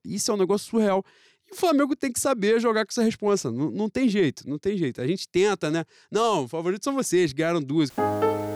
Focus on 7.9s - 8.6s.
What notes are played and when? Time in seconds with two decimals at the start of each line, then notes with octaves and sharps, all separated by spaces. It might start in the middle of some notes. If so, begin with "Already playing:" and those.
7.98 G#2 G#4
8.22 A4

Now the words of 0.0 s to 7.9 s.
Isso é um negócio surreal. E o Flamengo tem que saber jogar com essa responsa. Não, não tem jeito, não tem jeito. A gente tenta, né? Não, favoritos são vocês, ganharam duas.